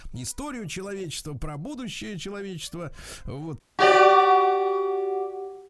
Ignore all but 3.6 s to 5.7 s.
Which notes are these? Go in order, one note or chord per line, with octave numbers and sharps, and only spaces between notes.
F#4 G4 D5